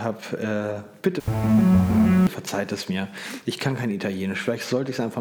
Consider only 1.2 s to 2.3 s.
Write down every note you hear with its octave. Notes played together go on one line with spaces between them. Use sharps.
A2
A3
F#3
F#2
A3
F#3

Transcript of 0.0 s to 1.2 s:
habe. Äh, bitte